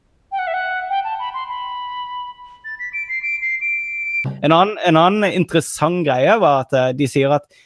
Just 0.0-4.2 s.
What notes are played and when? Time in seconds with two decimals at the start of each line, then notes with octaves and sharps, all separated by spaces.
0.32 G5
0.39 F#5
0.47 E5
0.54 F#5
0.90 G5
1.04 A5
1.19 B5
1.34 C6
1.48 B5
2.65 A6
2.79 B6
2.93 D7
3.09 C7
3.22 D7
3.42 C7
3.61 D7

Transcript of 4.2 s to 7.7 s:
En annen, en annen, interessant greie var at eh, de sier at